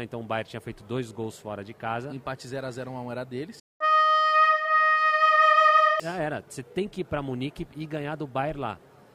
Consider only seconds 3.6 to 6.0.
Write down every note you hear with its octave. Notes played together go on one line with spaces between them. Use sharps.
D#5
D#5